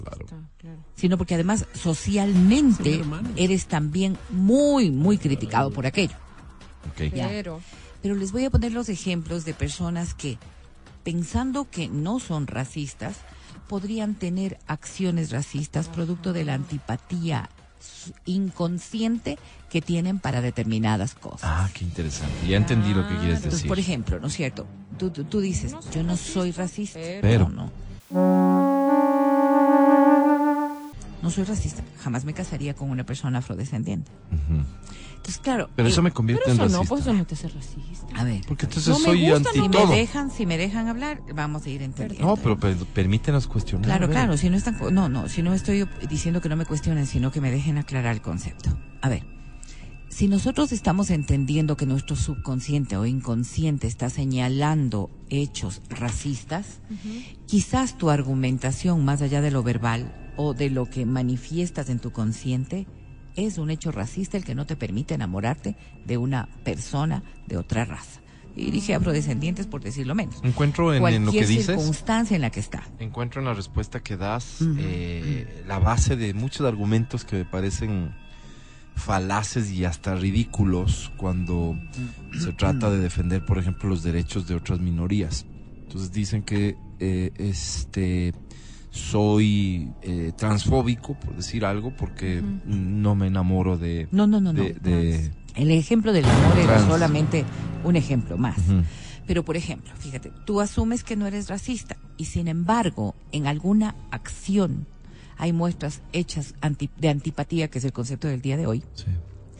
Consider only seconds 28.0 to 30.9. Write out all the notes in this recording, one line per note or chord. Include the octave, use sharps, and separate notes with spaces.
F#3 C#4
D4